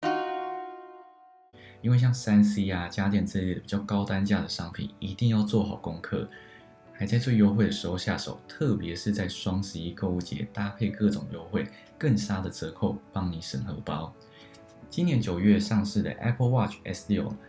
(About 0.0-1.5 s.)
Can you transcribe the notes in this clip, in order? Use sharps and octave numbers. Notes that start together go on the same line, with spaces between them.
D#4 F4 F#4